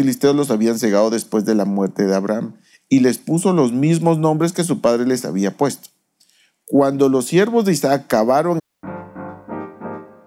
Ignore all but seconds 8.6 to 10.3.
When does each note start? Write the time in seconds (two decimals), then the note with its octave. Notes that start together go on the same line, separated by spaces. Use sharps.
8.83 G1 G2 F3
9.15 G1 G2 F3
9.48 G#2 F3 A#3 D#4 G4
9.81 G#2 F3 A#3 D#4 G4